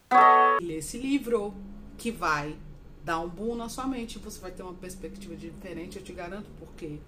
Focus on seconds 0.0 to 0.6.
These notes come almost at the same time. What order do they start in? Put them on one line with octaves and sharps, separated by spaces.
B3 C#5 A4 D#5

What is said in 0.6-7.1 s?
lê esse livro que vai dar um boom na sua mente. Você vai ter uma perspectiva diferente, eu te garanto, porque